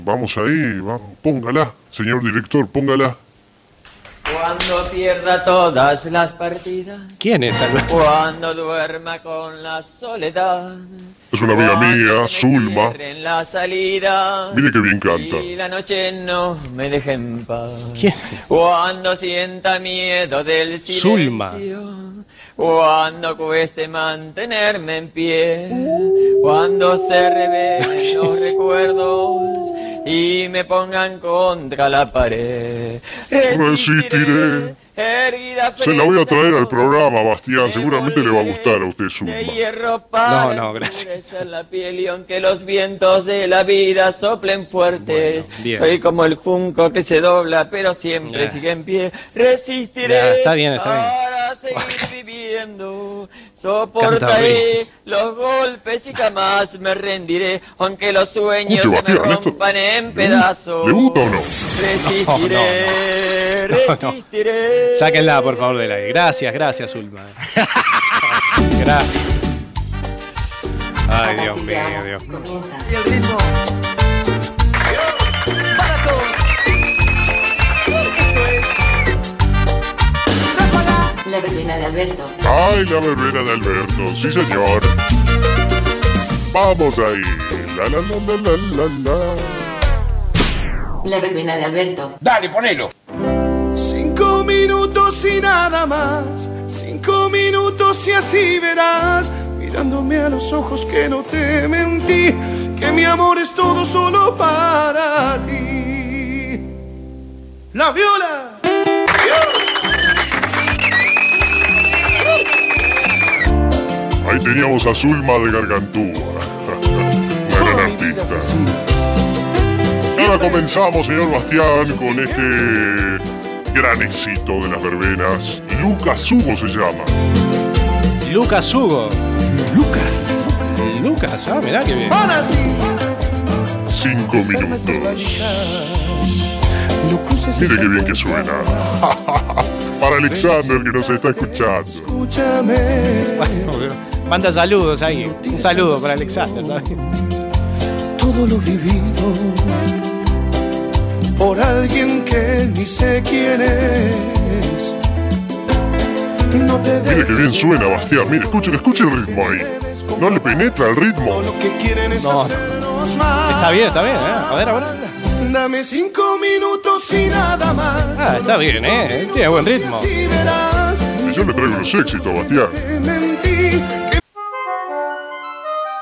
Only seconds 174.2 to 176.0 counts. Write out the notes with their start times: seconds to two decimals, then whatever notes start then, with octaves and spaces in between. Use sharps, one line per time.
174.36 G#4
174.53 C5
174.66 F#4
174.89 D4
175.10 F#6
175.31 C6
175.43 E6
175.64 D#5
175.85 G5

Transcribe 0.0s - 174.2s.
Vamos ahí, vamos, póngala, señor director, póngala. Cuando pierda todas las partidas. ¿Quién es Alberto? Cuando duerma con la soledad. Es una amiga mía, Zulma. En la salida. Mire qué bien canta. Y la noche no me deje en paz. ¿Quién? Cuando sienta miedo del silencio. Zulma. Cuando cueste mantenerme en pie. Cuando se revelen los recuerdos y me pongan contra la pared. Resistiré. Se la voy a traer al programa, Bastián. Seguramente le va a gustar a usted, para No, no, gracias. la piel y aunque los vientos de la vida soplen fuertes, bien. soy como el junco que se dobla pero siempre sigue en pie. Resistiré está bien, está bien. Seguir viviendo. Soportaré los golpes y jamás me rendiré, aunque los sueños se me rompan en pedazos. ¿Le gusta o no? Resistiré, resistiré. Sáquenla, por favor, del aire. Gracias, gracias, Ulma. Gracias. Ay, Dios mío, Dios mío. La verbena de Alberto. Ay, la verbena de Alberto, sí señor. Vamos ahí. La la la la la la la. La verbena de Alberto. Dale, ponelo. Cinco minutos y nada más. Cinco minutos y así verás. Mirándome a los ojos que no te mentí. Que mi amor es todo solo para ti. La viola. Ahí teníamos a Zulma de Gargantúa. Una gran artista. Y ahora comenzamos, señor Bastián, con este gran éxito de las verbenas. Lucas Hugo se llama. Lucas Hugo. Lucas. Lucas, ah, mirá qué bien. Para ti. Cinco minutos. Mire qué bien que suena. Para Alexander que nos está escuchando. Escúchame. Manda saludos ahí. Un saludo para Alexander. ¿sabes? todo lo vivido por alguien que ni sé quién es. No te Mire qué bien suena, Bastián. Mire, escuche, escuche el ritmo ahí. ¿No le penetra el ritmo? Lo que quieren es No. Está bien, está bien, ¿eh? A ver, a ver. Dame cinco minutos y nada más. Ah, está bien, ¿eh? Tiene buen ritmo. Y yo le traigo los éxitos, Bastián.